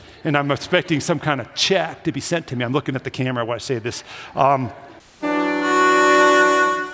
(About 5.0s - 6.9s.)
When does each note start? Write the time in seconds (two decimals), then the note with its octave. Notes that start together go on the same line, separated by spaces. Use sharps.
5.23 E3 F#3 D4
5.60 F#4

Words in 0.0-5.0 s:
and I'm expecting some kind of check to be sent to me, I'm looking at the camera while I say this. Um,